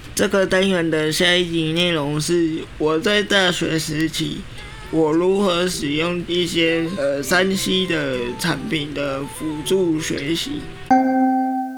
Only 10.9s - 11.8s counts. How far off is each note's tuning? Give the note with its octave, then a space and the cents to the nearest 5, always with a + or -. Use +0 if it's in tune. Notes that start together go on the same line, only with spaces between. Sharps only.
C4 +0 E5 +0 G5 -25